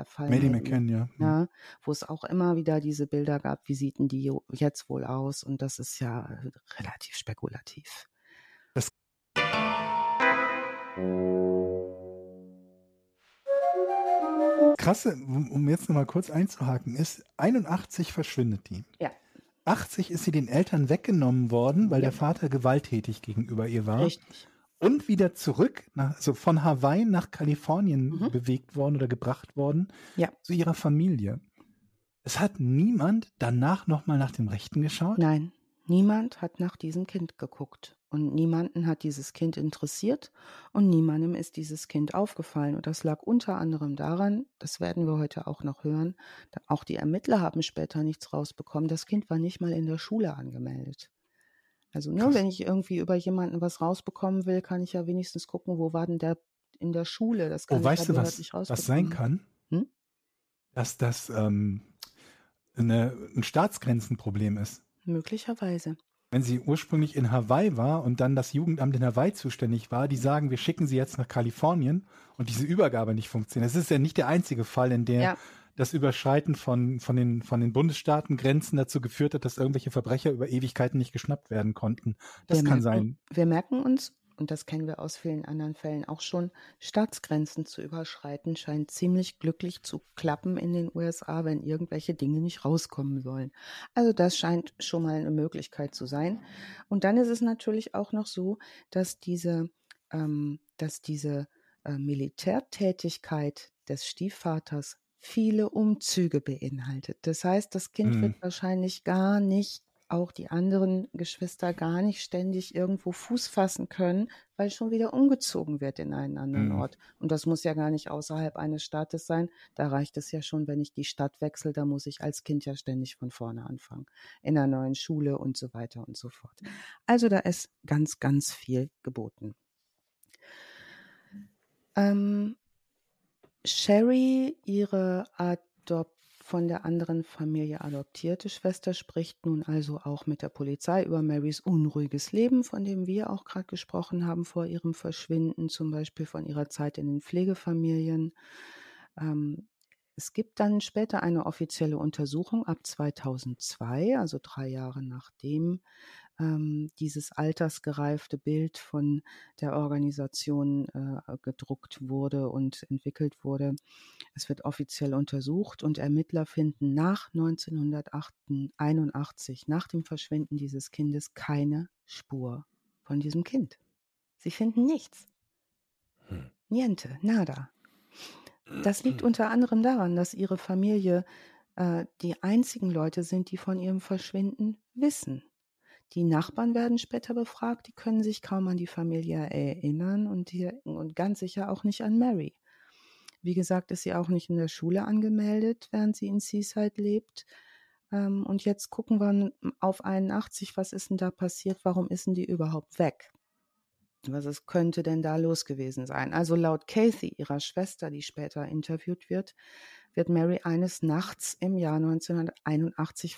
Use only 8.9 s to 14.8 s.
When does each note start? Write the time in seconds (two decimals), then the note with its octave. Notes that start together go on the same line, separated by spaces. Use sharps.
9.36 B4 D5 F5
9.53 A3
9.68 A#5
10.20 C4 E4 B4 D#6
10.97 F#2
13.47 C#5
13.62 F5
13.75 F#4
13.87 G5
14.05 F5
14.21 D#4
14.38 D5
14.60 D4